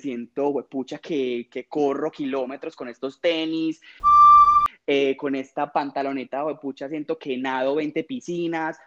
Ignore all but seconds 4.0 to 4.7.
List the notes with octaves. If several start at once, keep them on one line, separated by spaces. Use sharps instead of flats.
D6